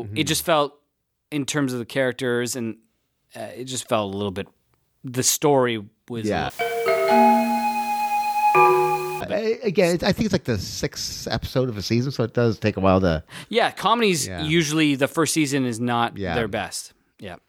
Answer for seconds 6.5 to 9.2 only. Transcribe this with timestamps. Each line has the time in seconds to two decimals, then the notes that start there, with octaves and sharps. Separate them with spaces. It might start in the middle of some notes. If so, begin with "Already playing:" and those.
6.59 A#4 F5
6.86 G4 E5 F5
7.08 A#3 E5 G#5
8.55 D#3 F#4